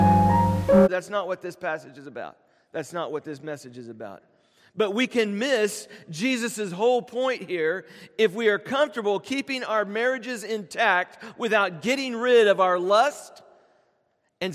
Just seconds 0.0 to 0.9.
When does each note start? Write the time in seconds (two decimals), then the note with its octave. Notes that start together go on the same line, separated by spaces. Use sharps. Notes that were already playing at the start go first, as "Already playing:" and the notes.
Already playing: G2 F3 G#5
0.29 A#5
0.69 G3 C#5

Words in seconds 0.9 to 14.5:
That's not what this passage is about. That's not what this message is about. But we can miss Jesus' whole point here if we are comfortable keeping our marriages intact without getting rid of our lust and